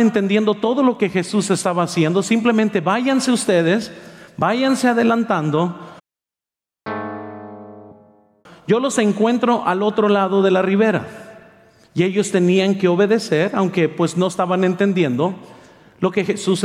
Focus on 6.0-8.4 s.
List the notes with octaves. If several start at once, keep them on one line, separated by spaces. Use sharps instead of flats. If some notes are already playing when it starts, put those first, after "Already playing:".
G#2 A3